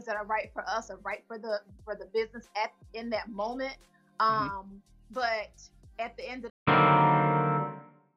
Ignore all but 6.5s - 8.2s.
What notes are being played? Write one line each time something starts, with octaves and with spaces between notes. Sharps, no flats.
D3 D#3 F#3 G3 A#3 C4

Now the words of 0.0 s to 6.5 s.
that are right for us or right for the for the business at in that moment. Mm-hmm. Um, but at the end of